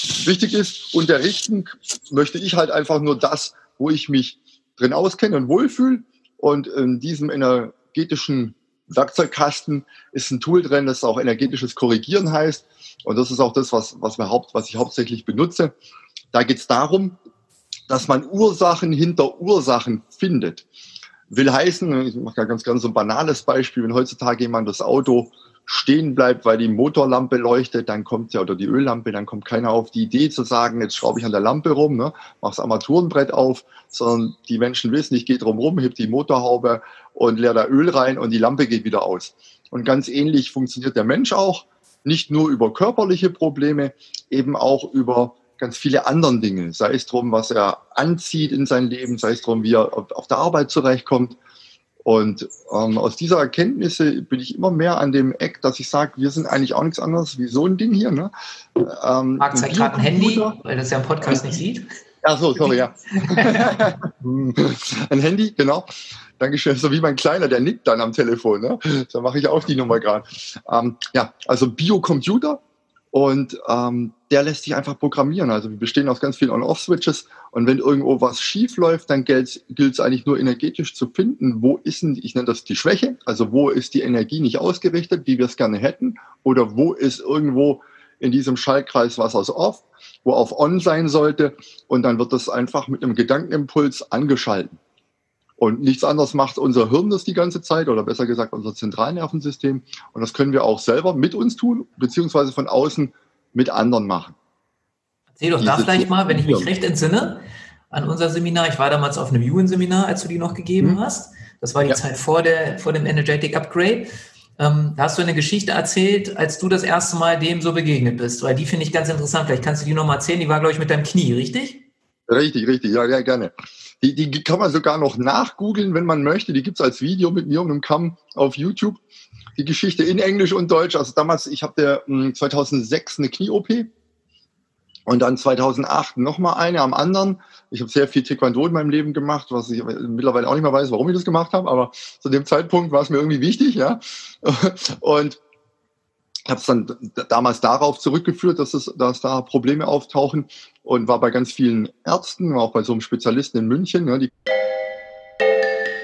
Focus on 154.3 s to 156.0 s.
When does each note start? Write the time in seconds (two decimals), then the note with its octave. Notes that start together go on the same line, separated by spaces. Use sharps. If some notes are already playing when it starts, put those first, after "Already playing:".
154.46 C5 D#5 G5 B6
155.40 A4 C5 E5 G5 A#6
155.63 A6
155.86 A#6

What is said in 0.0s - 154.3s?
Wichtig ist, unterrichten möchte ich halt einfach nur das, wo ich mich drin auskenne und wohlfühle. Und in diesem energetischen Werkzeugkasten ist ein Tool drin, das auch energetisches Korrigieren heißt. Und das ist auch das, was, was, wir haupt, was ich hauptsächlich benutze. Da geht es darum, dass man Ursachen hinter Ursachen findet. Will heißen, ich mache ganz gerne so ein banales Beispiel, wenn heutzutage jemand das Auto stehen bleibt, weil die Motorlampe leuchtet, dann kommt ja, oder die Öllampe, dann kommt keiner auf die Idee zu sagen, jetzt schraube ich an der Lampe rum, ne, mach das Armaturenbrett auf, sondern die Menschen wissen, ich gehe drum rum, heb die Motorhaube und leer da Öl rein und die Lampe geht wieder aus. Und ganz ähnlich funktioniert der Mensch auch, nicht nur über körperliche Probleme, eben auch über ganz viele anderen Dinge, sei es drum, was er anzieht in sein Leben, sei es drum, wie er auf der Arbeit zurechtkommt. Und ähm, aus dieser Erkenntnisse bin ich immer mehr an dem Eck, dass ich sage, wir sind eigentlich auch nichts anderes wie so ein Ding hier. Ne? Ähm, Marc zeigt gerade ein Handy, weil das ja im Podcast nicht sieht. Ach so, sorry, ja. ein Handy, genau. Dankeschön. So wie mein Kleiner, der nickt dann am Telefon. Ne? Da mache ich auch die Nummer gerade. Ähm, ja, also Biocomputer und ähm, der lässt sich einfach programmieren. Also wir bestehen aus ganz vielen On-Off-Switches und wenn irgendwo was schief läuft, dann gilt es eigentlich nur energetisch zu finden, wo ist denn, ich nenne das die Schwäche, also wo ist die Energie nicht ausgerichtet, wie wir es gerne hätten, oder wo ist irgendwo in diesem Schaltkreis was aus Off, wo auf On sein sollte und dann wird das einfach mit einem Gedankenimpuls angeschalten. Und nichts anderes macht unser Hirn das die ganze Zeit oder besser gesagt unser Zentralnervensystem. Und das können wir auch selber mit uns tun, beziehungsweise von außen mit anderen machen. Erzähl doch da vielleicht mal, wenn ich mich recht entsinne, an unser Seminar. Ich war damals auf einem Ewan-Seminar, als du die noch gegeben hm. hast. Das war die ja. Zeit vor, der, vor dem Energetic Upgrade. Ähm, da hast du eine Geschichte erzählt, als du das erste Mal dem so begegnet bist, weil die finde ich ganz interessant. Vielleicht kannst du die nochmal erzählen. Die war, glaube ich, mit deinem Knie, richtig? Richtig, richtig. Ja, ja, gerne. Die, die kann man sogar noch nachgoogeln, wenn man möchte. Die gibt's als Video mit mir und einem Kamm auf YouTube. Die Geschichte in Englisch und Deutsch. Also damals, ich habe 2006 eine Knie-OP und dann 2008 nochmal eine am anderen. Ich habe sehr viel Taekwondo in meinem Leben gemacht, was ich mittlerweile auch nicht mehr weiß, warum ich das gemacht habe, aber zu dem Zeitpunkt war es mir irgendwie wichtig, ja. Und habe es dann damals darauf zurückgeführt, dass, es, dass da Probleme auftauchen und war bei ganz vielen Ärzten, auch bei so einem Spezialisten in München, ne, die